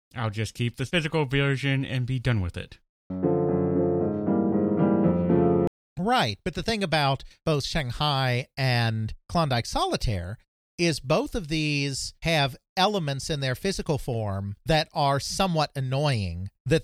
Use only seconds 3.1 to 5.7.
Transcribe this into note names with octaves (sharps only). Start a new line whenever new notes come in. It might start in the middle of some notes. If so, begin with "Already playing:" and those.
Already playing: F#2
D3 F3
F#2
D3 F3
G#2
E3 G3 A#3
G#2
E3 G3 A#3
F2
C#3 F3 A3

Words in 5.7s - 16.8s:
Right. But the thing about both Shanghai and Klondike Solitaire is both of these have elements in their physical form that are somewhat annoying that